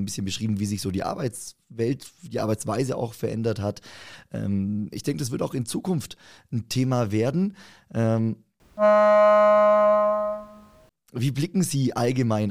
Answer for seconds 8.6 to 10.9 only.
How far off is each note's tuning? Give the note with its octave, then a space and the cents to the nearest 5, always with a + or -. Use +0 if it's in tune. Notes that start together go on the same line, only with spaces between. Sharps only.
G#3 +20